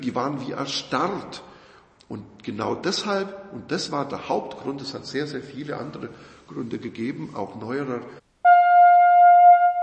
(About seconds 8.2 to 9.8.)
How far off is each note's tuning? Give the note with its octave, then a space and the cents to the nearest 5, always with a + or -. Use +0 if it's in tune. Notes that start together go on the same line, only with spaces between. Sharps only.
F5 +20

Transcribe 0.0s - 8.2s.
Die waren wie erstarrt. Und genau deshalb, und das war der Hauptgrund, es hat sehr, sehr viele andere Gründe gegeben, auch neuerer